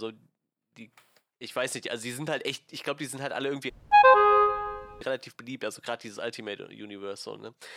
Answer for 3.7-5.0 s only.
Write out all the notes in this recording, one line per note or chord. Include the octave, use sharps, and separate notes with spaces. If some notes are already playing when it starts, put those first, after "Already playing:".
G#5
C5
G#4